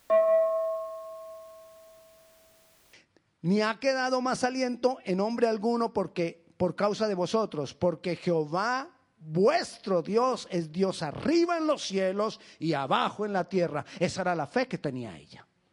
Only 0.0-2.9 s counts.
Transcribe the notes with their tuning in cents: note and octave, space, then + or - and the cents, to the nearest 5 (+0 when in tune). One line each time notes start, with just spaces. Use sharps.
E5 -25 C#6 -40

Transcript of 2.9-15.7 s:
ni ha quedado más aliento en hombre alguno porque por causa de vosotros, porque Jehová vuestro Dios es Dios arriba en los cielos y abajo en la tierra. Esa era la fe que tenía ella.